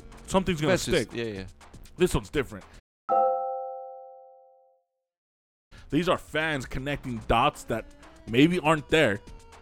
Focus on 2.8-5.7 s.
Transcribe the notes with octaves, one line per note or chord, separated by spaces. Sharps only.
C5 F5 G5 E6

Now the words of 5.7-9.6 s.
These are fans connecting dots that maybe aren't there,